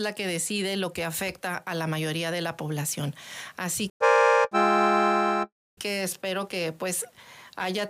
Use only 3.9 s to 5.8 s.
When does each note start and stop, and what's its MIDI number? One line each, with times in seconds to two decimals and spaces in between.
4.02 4.44 70
4.02 4.44 72
4.02 4.44 74
4.02 4.44 80
4.54 5.43 56
4.54 5.43 65
4.54 5.43 79
4.54 5.43 88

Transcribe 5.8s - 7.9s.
que espero que pues haya